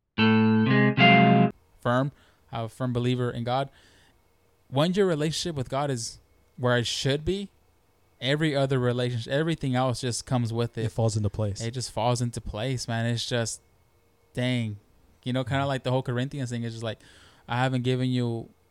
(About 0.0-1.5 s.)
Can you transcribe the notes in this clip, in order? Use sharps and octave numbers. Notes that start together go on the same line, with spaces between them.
A2 A4
C3 G#3
C3 F3 F#3 G#3 F5